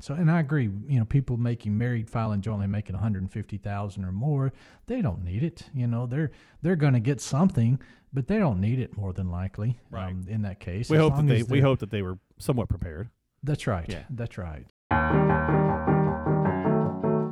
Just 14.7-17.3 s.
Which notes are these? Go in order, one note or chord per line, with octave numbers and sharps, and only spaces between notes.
D#2
D#3 G3
D#2
D#3 G3
D#2
D#3 G3
D#2
D#3 G3
F#2
D#3 F#3 A3
F#2
D#3 F#3 A3